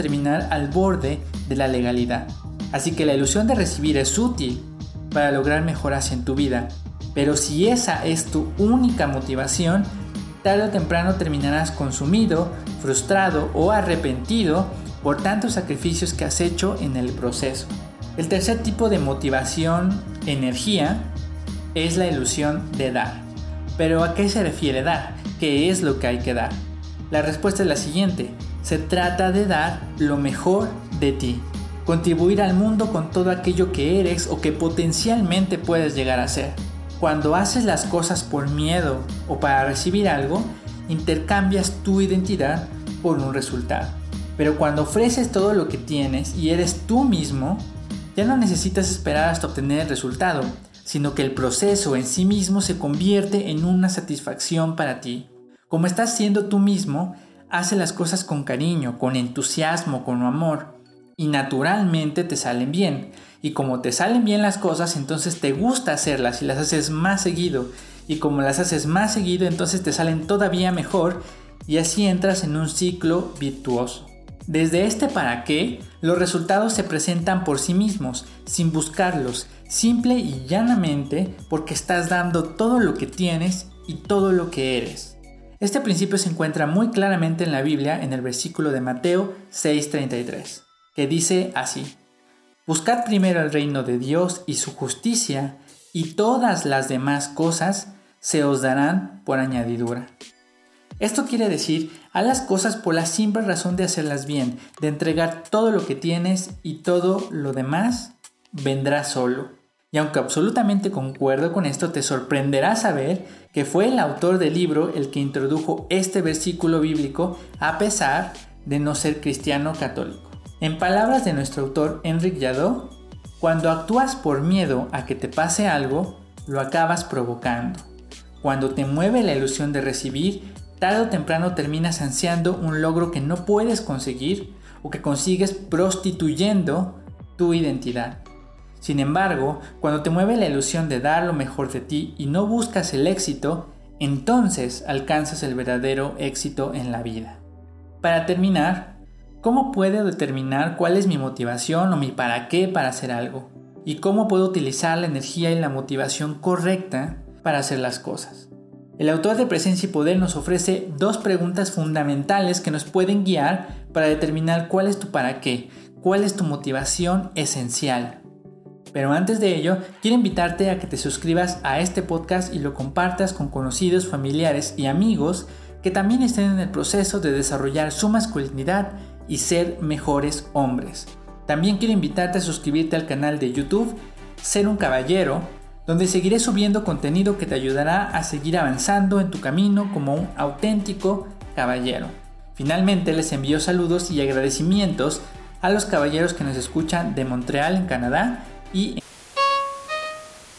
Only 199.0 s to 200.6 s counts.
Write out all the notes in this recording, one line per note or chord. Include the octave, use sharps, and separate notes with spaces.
C#5
D#5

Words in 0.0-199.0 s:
terminar al borde de la legalidad. Así que la ilusión de recibir es útil para lograr mejoras en tu vida, pero si esa es tu única motivación, tarde o temprano terminarás consumido, frustrado o arrepentido por tantos sacrificios que has hecho en el proceso. El tercer tipo de motivación, energía, es la ilusión de dar. Pero ¿a qué se refiere dar? ¿Qué es lo que hay que dar? La respuesta es la siguiente. Se trata de dar lo mejor de ti. Contribuir al mundo con todo aquello que eres o que potencialmente puedes llegar a ser. Cuando haces las cosas por miedo o para recibir algo, intercambias tu identidad por un resultado. Pero cuando ofreces todo lo que tienes y eres tú mismo, ya no necesitas esperar hasta obtener el resultado, sino que el proceso en sí mismo se convierte en una satisfacción para ti. Como estás siendo tú mismo, hace las cosas con cariño, con entusiasmo, con amor, y naturalmente te salen bien. Y como te salen bien las cosas, entonces te gusta hacerlas y las haces más seguido. Y como las haces más seguido, entonces te salen todavía mejor y así entras en un ciclo virtuoso. Desde este para qué, los resultados se presentan por sí mismos, sin buscarlos, simple y llanamente porque estás dando todo lo que tienes y todo lo que eres. Este principio se encuentra muy claramente en la Biblia en el versículo de Mateo 6:33, que dice así, Buscad primero el reino de Dios y su justicia, y todas las demás cosas se os darán por añadidura. Esto quiere decir, haz las cosas por la simple razón de hacerlas bien, de entregar todo lo que tienes y todo lo demás vendrá solo. Y aunque absolutamente concuerdo con esto, te sorprenderá saber que fue el autor del libro el que introdujo este versículo bíblico a pesar de no ser cristiano católico. En palabras de nuestro autor Enric Yadó, cuando actúas por miedo a que te pase algo, lo acabas provocando. Cuando te mueve la ilusión de recibir, tarde o temprano terminas ansiando un logro que no puedes conseguir o que consigues prostituyendo tu identidad. Sin embargo, cuando te mueve la ilusión de dar lo mejor de ti y no buscas el éxito, entonces alcanzas el verdadero éxito en la vida. Para terminar, ¿cómo puedo determinar cuál es mi motivación o mi para qué para hacer algo? ¿Y cómo puedo utilizar la energía y la motivación correcta para hacer las cosas? El autor de Presencia y Poder nos ofrece dos preguntas fundamentales que nos pueden guiar para determinar cuál es tu para qué, cuál es tu motivación esencial. Pero antes de ello, quiero invitarte a que te suscribas a este podcast y lo compartas con conocidos, familiares y amigos que también estén en el proceso de desarrollar su masculinidad y ser mejores hombres. También quiero invitarte a suscribirte al canal de YouTube Ser un Caballero donde seguiré subiendo contenido que te ayudará a seguir avanzando en tu camino como un auténtico caballero. Finalmente les envío saludos y agradecimientos a los caballeros que nos escuchan de Montreal en Canadá y